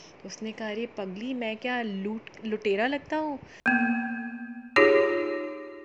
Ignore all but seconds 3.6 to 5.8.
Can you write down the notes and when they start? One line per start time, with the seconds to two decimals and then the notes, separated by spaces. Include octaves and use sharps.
3.66 A#3 B3
4.76 D#4 F4 G4 G#4 C#5